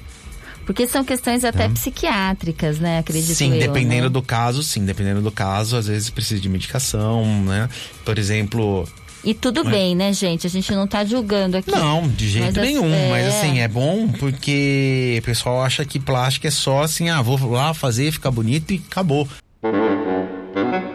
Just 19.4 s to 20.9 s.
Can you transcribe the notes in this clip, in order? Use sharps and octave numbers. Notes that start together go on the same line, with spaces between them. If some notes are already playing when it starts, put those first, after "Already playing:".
A2
G2
A2
G2
F#2
G2
B2
F#3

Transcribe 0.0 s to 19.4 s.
Porque são questões até psiquiátricas, né? Acredito Sim, eu, dependendo né? do caso, sim. Dependendo do caso, às vezes precisa de medicação, né? Por exemplo, E tudo bem, né, gente? A gente não tá julgando aqui. Não, de jeito Mas, nenhum. é- Mas assim, é bom porque o pessoal acha que plástico é só assim, ah, vou lá fazer, ficar bonito e acabou.